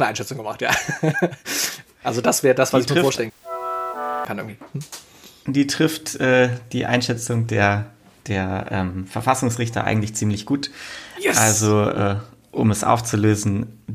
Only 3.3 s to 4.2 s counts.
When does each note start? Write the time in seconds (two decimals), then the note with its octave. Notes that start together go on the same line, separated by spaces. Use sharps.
3.45 F#4 B4 E5
3.93 B3 E4 A4 D5 F#5